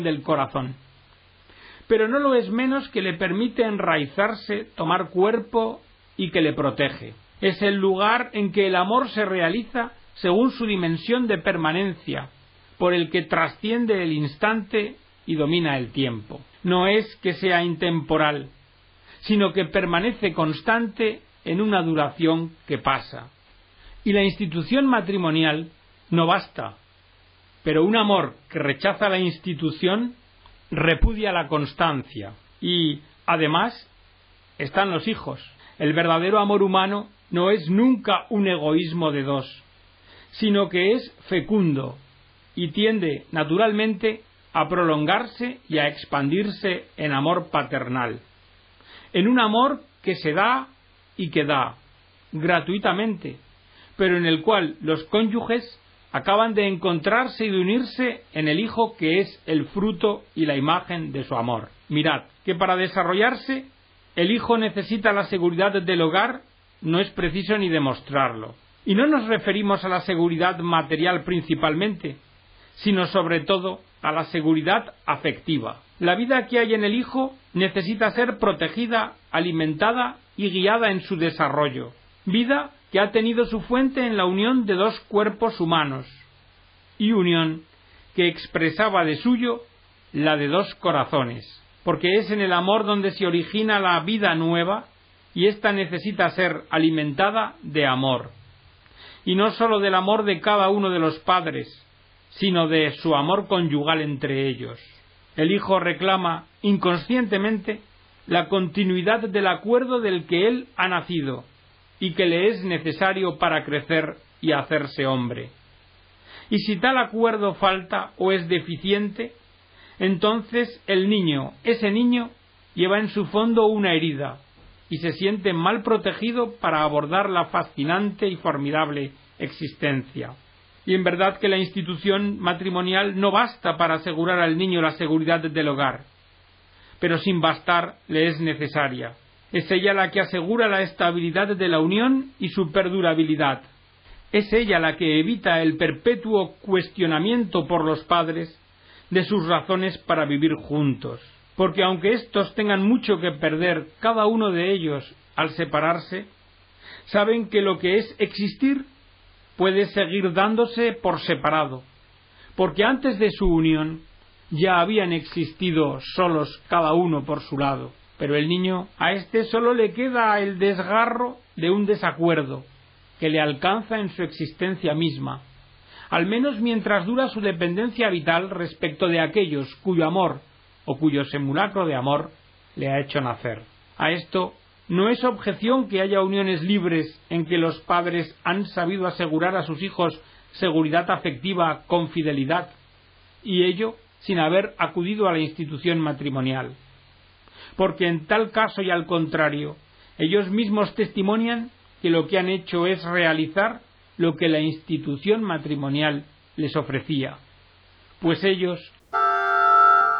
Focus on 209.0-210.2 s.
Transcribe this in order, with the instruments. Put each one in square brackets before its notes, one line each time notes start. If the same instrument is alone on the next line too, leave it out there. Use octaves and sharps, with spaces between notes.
[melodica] G4 A4 F5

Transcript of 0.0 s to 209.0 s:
del corazón, pero no lo es menos que le permite enraizarse, tomar cuerpo y que le protege. Es el lugar en que el amor se realiza según su dimensión de permanencia, por el que trasciende el instante y domina el tiempo. No es que sea intemporal, sino que permanece constante en una duración que pasa. Y la institución matrimonial no basta, pero un amor que rechaza la institución repudia la constancia. Y, además, están los hijos. El verdadero amor humano no es nunca un egoísmo de dos, sino que es fecundo y tiende naturalmente a prolongarse y a expandirse en amor paternal en un amor que se da y que da gratuitamente, pero en el cual los cónyuges acaban de encontrarse y de unirse en el Hijo que es el fruto y la imagen de su amor. Mirad, que para desarrollarse el Hijo necesita la seguridad del hogar, no es preciso ni demostrarlo. Y no nos referimos a la seguridad material principalmente, sino sobre todo a la seguridad afectiva. La vida que hay en el Hijo necesita ser protegida, alimentada y guiada en su desarrollo. Vida que ha tenido su fuente en la unión de dos cuerpos humanos y unión que expresaba de suyo la de dos corazones, porque es en el amor donde se origina la vida nueva y ésta necesita ser alimentada de amor, y no sólo del amor de cada uno de los padres, sino de su amor conyugal entre ellos. El hijo reclama inconscientemente la continuidad del acuerdo del que él ha nacido y que le es necesario para crecer y hacerse hombre. Y si tal acuerdo falta o es deficiente, entonces el niño, ese niño, lleva en su fondo una herida y se siente mal protegido para abordar la fascinante y formidable existencia y en verdad que la institución matrimonial no basta para asegurar al niño la seguridad del hogar, pero sin bastar le es necesaria. Es ella la que asegura la estabilidad de la unión y su perdurabilidad. Es ella la que evita el perpetuo cuestionamiento por los padres de sus razones para vivir juntos. Porque aunque éstos tengan mucho que perder cada uno de ellos al separarse, saben que lo que es existir puede seguir dándose por separado, porque antes de su unión ya habían existido solos cada uno por su lado, pero el niño a éste solo le queda el desgarro de un desacuerdo que le alcanza en su existencia misma, al menos mientras dura su dependencia vital respecto de aquellos cuyo amor o cuyo simulacro de amor le ha hecho nacer. A esto no es objeción que haya uniones libres en que los padres han sabido asegurar a sus hijos seguridad afectiva con fidelidad, y ello sin haber acudido a la institución matrimonial. Porque en tal caso y al contrario, ellos mismos testimonian que lo que han hecho es realizar lo que la institución matrimonial les ofrecía, pues ellos